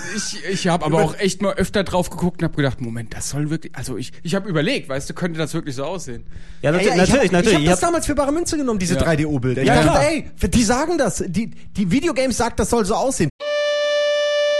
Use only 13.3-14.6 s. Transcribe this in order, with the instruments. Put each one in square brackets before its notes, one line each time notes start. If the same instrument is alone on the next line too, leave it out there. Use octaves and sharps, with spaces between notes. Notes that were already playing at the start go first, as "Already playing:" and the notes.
[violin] D5